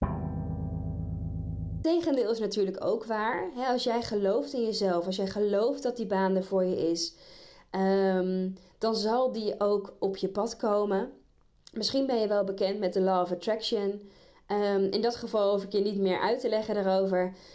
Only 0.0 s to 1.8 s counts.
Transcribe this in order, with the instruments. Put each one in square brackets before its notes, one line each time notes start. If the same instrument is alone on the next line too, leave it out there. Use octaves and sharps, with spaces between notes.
[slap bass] G#1 E2 C3 G3